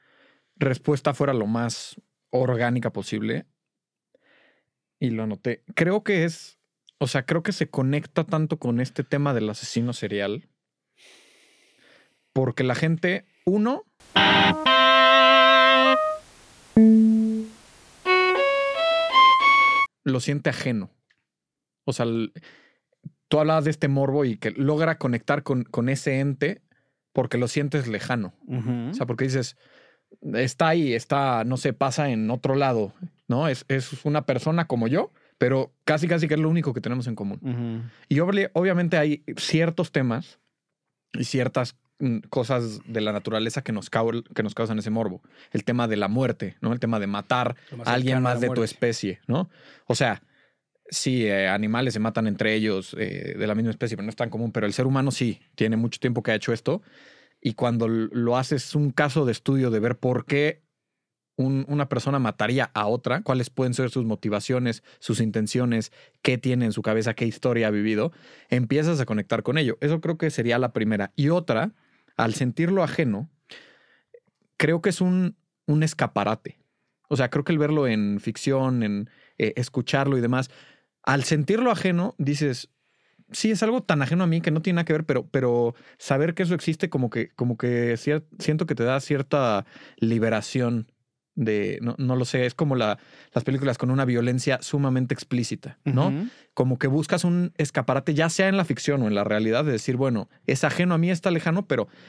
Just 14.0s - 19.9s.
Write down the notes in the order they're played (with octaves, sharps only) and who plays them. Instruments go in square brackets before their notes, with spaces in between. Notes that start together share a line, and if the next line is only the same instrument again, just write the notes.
[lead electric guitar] F2 G3 [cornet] D#4
[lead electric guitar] C4 [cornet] E5
[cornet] D#5
[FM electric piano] A3
[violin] F#4
C#5
E5
C6
C#6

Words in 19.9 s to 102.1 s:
lo siente ajeno. O sea, tú hablabas de este morbo y que logra conectar con, con ese ente porque lo sientes lejano. O sea, porque dices, está ahí, está, no sé, pasa en otro lado, ¿no? Es, es una persona como yo, pero casi, casi que es lo único que tenemos en común. Y obviamente hay ciertos temas y ciertas cosas de la naturaleza que nos, que nos causan ese morbo. El tema de la muerte, ¿no? El tema de matar más a alguien más de tu especie, ¿no? O sea, sí, eh, animales se matan entre ellos eh, de la misma especie, pero no es tan común. Pero el ser humano sí, tiene mucho tiempo que ha hecho esto. Y cuando lo haces un caso de estudio de ver por qué un- una persona mataría a otra, cuáles pueden ser sus motivaciones, sus intenciones, qué tiene en su cabeza, qué historia ha vivido, empiezas a conectar con ello. Eso creo que sería la primera. Y otra, al sentirlo ajeno, creo que es un, un escaparate. O sea, creo que el verlo en ficción, en eh, escucharlo y demás, al sentirlo ajeno, dices, sí, es algo tan ajeno a mí que no tiene nada que ver, pero, pero saber que eso existe como que, como que siento que te da cierta liberación de, no, no lo sé, es como la, las películas con una violencia sumamente explícita, ¿no? Como que buscas un escaparate, ya sea en la ficción o en la realidad, de decir, bueno, es ajeno a mí, está lejano, pero,